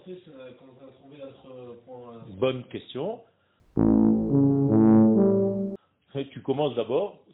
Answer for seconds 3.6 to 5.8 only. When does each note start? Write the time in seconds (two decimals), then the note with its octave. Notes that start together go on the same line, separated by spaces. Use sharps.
3.76 A1
4.31 C#3
4.69 A2
5.16 G3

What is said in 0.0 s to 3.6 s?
on fait quand on a trouvé notre point euh, Bonne question.